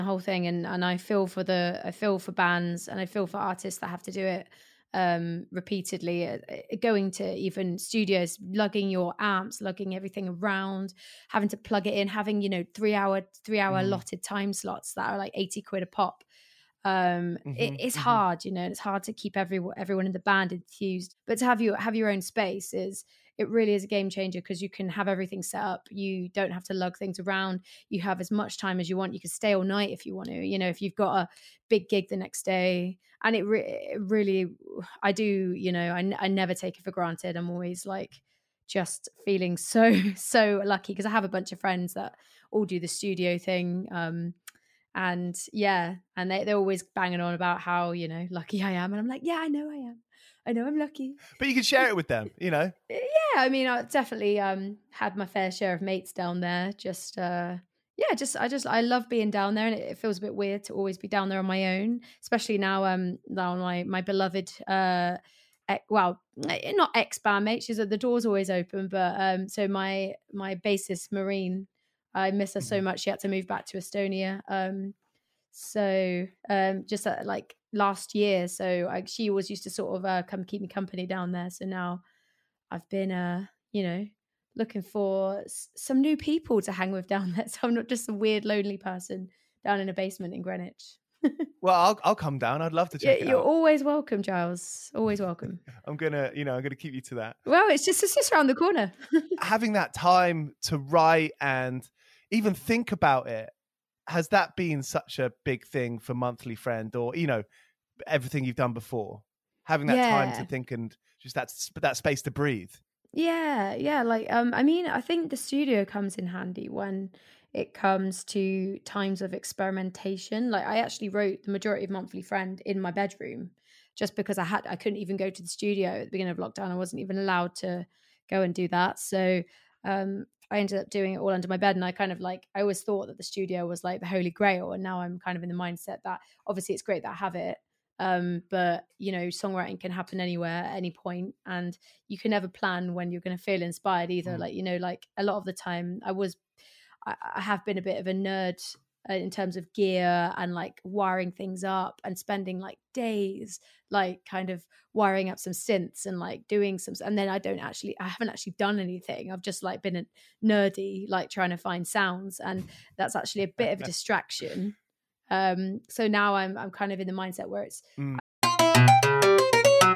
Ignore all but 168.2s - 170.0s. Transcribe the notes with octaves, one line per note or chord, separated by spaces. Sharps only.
F4
E4
B2
G5
C#3
G3
C5
A#4
C#5
F#3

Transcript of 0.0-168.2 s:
the whole thing and and I feel for the I feel for bands and I feel for artists that have to do it um repeatedly uh, uh, going to even studios lugging your amps lugging everything around having to plug it in having you know 3 hour 3 hour Mm. allotted time slots that are like 80 quid a pop um it, Mhm, it's mhm. hard you know it's hard to keep everyone everyone in the band enthused but to have you have your own space is it really is a game changer because you can have everything set up. You don't have to lug things around. You have as much time as you want. You can stay all night if you want to you know if you've got a big gig the next day. And it, re- it really i do you know I, n- I never take it for granted. I'm always like just feeling so so lucky because i have a bunch of friends that all do the studio thing. Um and yeah and they, they're always banging on about how you know lucky i am. And i'm like yeah i know i am. I know i'm lucky. But you can share it with them you know? Yeah i mean i definitely um had my fair share of mates down there. Just uh yeah just i just i love being down there and it, it feels a bit weird to always be down there on my own especially now um now my my beloved uh well eh, not ex bandmate. She's at the door's always open but um so my my bassist marine i miss her so much she had to move back to estonia um so um just uh, like last year so I, she always used to sort of uh, come keep me company down there so now I've been, uh, you know, looking for s- some new people to hang with down there. So I'm not just a weird, lonely person down in a basement in Greenwich. Well, I'll I'll come down. I'd love to Yeah, check it you're out. always welcome, Giles. Always welcome. I'm gonna, you know, I'm gonna keep you to that. well, it's just it's just around the corner. Having that time to write and even think about it, has that been such a big thing for Monthly Friend, or you know, everything you've done before? Having that time to think and just that that space to breathe. Yeah, yeah. Like, um, I mean, I think the studio comes in handy when it comes to times of experimentation. Like, I actually wrote the majority of Monthly Friend in my bedroom, just because I had I couldn't even go to the studio at the beginning of lockdown. I wasn't even allowed to go and do that. So, um, I ended up doing it all under my bed, and I kind of like I always thought that the studio was like the holy grail, and now I'm kind of in the mindset that obviously it's great that I have it. Um, but you know, songwriting can happen anywhere at any point, and you can never plan when you're going to feel inspired either. Mm. Like, you know, like a lot of the time I was, I, I have been a bit of a nerd uh, in terms of gear and like wiring things up and spending like days, like kind of wiring up some synths and like doing some, and then I don't actually, I haven't actually done anything. I've just like been a nerdy, like trying to find sounds. And that's actually a bit of a distraction. Um, so now I'm, I'm kind of in the mindset where it's, Mm.